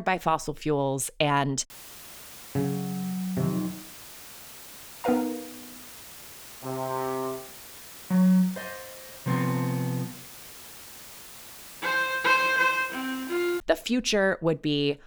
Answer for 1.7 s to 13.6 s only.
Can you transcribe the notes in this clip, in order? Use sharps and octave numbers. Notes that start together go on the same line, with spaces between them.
C#3 F#3
F2 C3 D#3
B3 D#4 A#4 B4 F5 A#5
C3
F#3
C5 D#5
C3 F3 B3 C4
C5
C5
C5
C4
F4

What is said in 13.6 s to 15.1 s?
the future would be